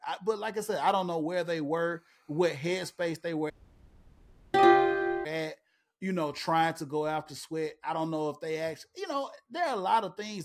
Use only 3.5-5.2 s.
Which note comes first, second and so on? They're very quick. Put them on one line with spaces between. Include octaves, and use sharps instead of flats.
G4 D#5 F4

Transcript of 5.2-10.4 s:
at you know, trying to go after Sweat. I don't know if they actually, you know, there are a lot of things